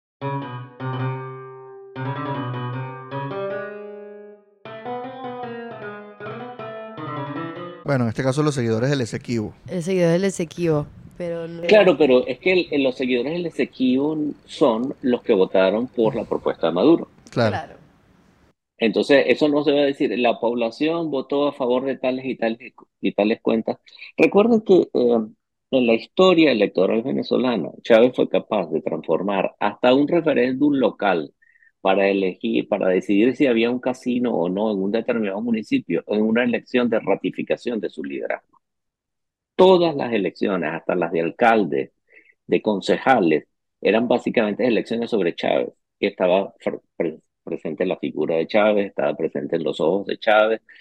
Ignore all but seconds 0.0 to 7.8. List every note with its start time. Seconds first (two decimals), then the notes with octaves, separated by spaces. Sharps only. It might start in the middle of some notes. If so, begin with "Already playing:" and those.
0.21 C#3
0.42 B2
0.80 C3
0.93 B2
0.99 C3
1.96 C3
2.05 C#3
2.16 D3
2.25 C#3
2.34 B2
2.54 B2
2.73 C3
3.11 C#3
3.31 G3
3.50 G#3
4.65 A3
4.85 B3
5.04 C4
5.24 B3
5.43 A#3
5.71 A3
5.82 G#3
6.20 G#3
6.26 A3
6.30 A#3
6.40 B3
6.59 A3
6.97 D#3
7.07 D3
7.16 C#3
7.26 D3
7.36 E3
7.56 F3